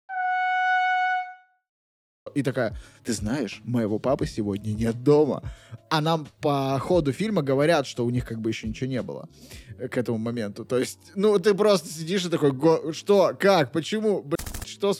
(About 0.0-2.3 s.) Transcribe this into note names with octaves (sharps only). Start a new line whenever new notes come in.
F#5